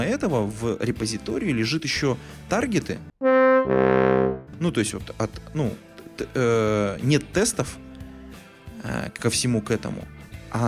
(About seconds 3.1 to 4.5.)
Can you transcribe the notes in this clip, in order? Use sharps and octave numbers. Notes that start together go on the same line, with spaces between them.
C4
C2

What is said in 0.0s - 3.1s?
этого в репозитории лежит еще таргеты,